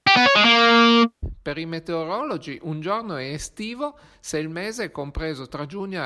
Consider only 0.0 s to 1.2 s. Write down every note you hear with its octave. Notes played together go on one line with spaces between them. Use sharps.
G4
B3
C#5
G#3
A#3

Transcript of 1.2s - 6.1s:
Per i meteorologi un giorno è estivo se il mese è compreso tra giugno e